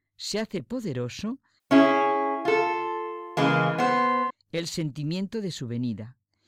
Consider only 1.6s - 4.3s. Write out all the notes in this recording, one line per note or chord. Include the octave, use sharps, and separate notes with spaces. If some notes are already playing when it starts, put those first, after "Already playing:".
C#4 E4 G#4
F4 A4
C#3 E3 G#3 A#3
B3 C5